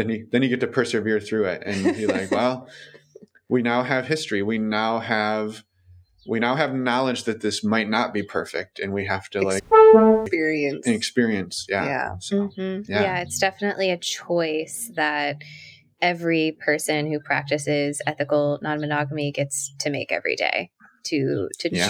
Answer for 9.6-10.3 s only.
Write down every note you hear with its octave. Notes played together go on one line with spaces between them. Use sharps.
A4
A3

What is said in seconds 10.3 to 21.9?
Experience. experience. Yeah. Yeah. So, Mhm. Yeah. Yeah. it's definitely a choice that every person who practices ethical non-monogamy gets to make every day to to Yeah.